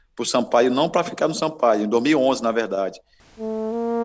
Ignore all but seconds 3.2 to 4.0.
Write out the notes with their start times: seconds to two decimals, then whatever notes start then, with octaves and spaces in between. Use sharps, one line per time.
3.39 A3
3.72 A#3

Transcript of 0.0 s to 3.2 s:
para o Sampaio, não para ficar no Sampaio, em 2011, na verdade.